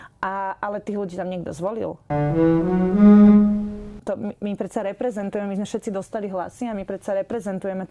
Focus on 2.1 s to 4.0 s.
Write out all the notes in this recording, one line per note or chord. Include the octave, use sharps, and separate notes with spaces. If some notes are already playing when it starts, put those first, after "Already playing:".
Already playing: D3
E3
F#3
G#3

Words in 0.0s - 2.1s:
a, ale tých ľudí tam niekto zvolil.